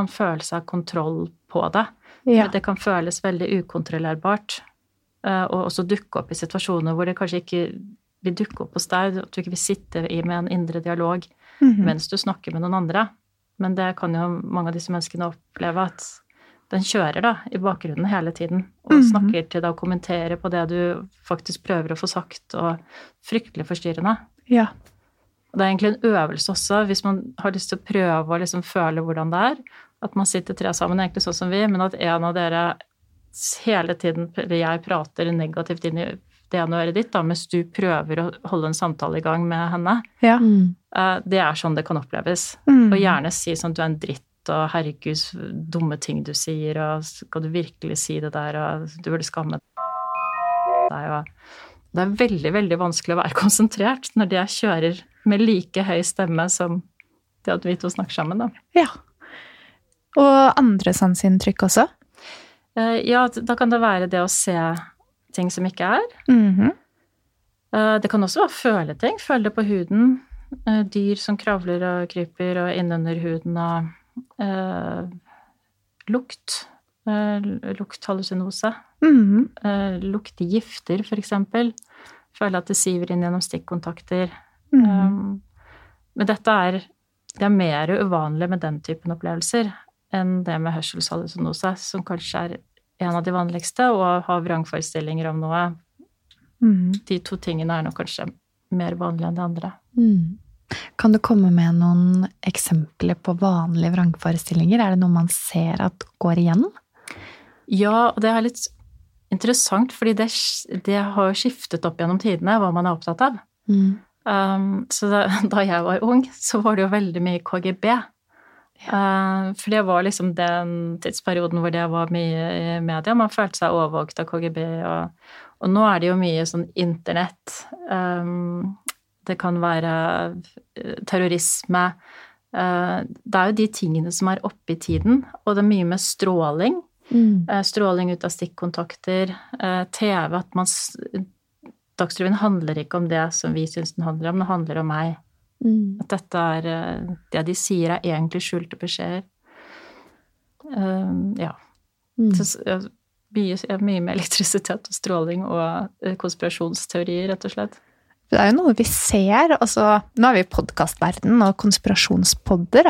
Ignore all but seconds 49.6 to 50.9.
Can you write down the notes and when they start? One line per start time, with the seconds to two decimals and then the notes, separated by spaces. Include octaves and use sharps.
49.77 E5 F#5 C6 D6 E6
50.15 D#6 E6 D#7
50.33 F5 B5 C6 A#6
50.66 F#4 B4 D#5 F5 F#5